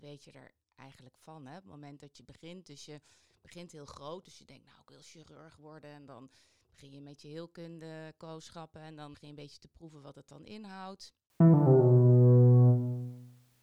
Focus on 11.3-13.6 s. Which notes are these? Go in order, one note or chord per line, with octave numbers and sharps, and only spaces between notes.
E3
D3
C3
B2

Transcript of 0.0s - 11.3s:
weet je er eigenlijk van, hè? Op het moment dat je begint, dus je begint heel groot, dus je denkt, nou, ik wil chirurg worden. En dan begin je met je heelkunde kooschappen en dan begin je een beetje te proeven wat het dan inhoudt.